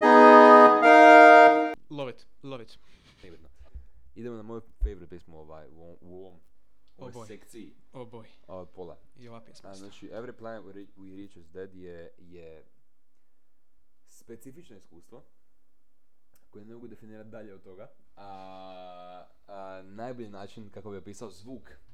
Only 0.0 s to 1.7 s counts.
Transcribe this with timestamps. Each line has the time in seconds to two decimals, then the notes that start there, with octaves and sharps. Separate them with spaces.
0.02 B3 D#4 G#4 D#5
0.82 D#4 A#4 F5